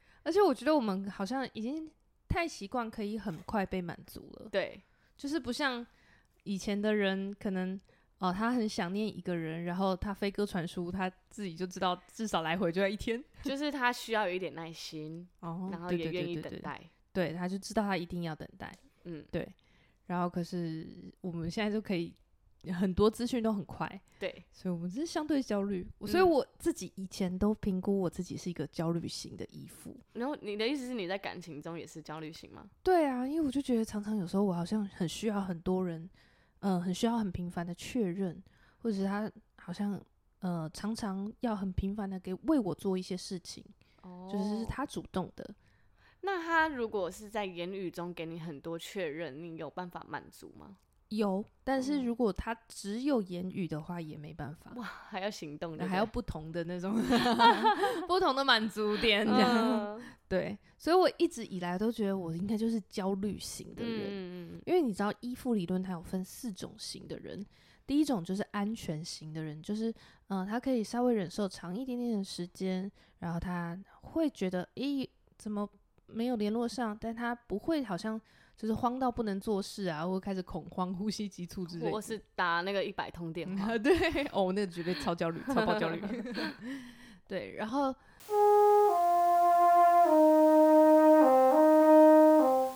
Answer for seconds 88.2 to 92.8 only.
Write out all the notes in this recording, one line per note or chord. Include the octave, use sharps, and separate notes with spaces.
G#4
F4
D#4
C4
D#4
D#4
C4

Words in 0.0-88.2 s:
而且我觉得我们好像已经太习惯可以很快被满足了，对，就是不像以前的人，可能哦，他很想念一个人，然后他飞鸽传书，他自己就知道至少来回就要一天，就是他需要有一点耐心，哦，然后也愿意等待，对，他就知道他一定要等待，嗯，对。然后，可是我们现在就可以很多资讯都很快，对，所以我们是相对焦虑。嗯、所以我自己以前都评估我自己是一个焦虑型的依附。然后你的意思是你在感情中也是焦虑型吗？对啊，因为我就觉得常常有时候我好像很需要很多人，嗯、呃，很需要很频繁的确认，或者是他好像呃常常要很频繁的给为我做一些事情，哦，就是是他主动的。那他如果是在言语中给你很多确认，你有办法满足吗？有，但是如果他只有言语的话，也没办法。哇，还要行动的，还要不同的那种不同的满足点 这样。Uh. 对，所以我一直以来都觉得我应该就是焦虑型的人。嗯，因为你知道依附理论它有分四种型的人，第一种就是安全型的人，就是嗯、呃，他可以稍微忍受长一点点的时间，然后他会觉得，咦，怎么？没有联络上，但他不会好像就是慌到不能做事啊，或开始恐慌、呼吸急促之类的，或是打那个一百通电话。对，哦，那个绝对超焦虑、超爆焦虑。对，然后